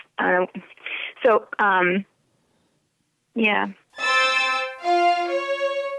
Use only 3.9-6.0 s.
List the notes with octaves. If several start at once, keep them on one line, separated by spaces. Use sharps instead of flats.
C5 G5 E6 A6
F4 F5
C#5